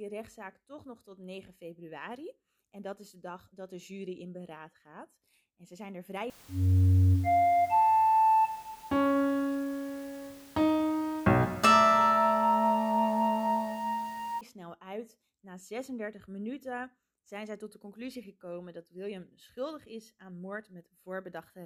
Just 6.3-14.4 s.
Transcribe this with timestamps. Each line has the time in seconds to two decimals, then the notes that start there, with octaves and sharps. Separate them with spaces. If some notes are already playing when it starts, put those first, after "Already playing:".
6.51 F#2
7.25 F5
7.71 A5
8.91 C#4
10.56 D#4
11.26 B1
11.63 A3 D5 E5 A#5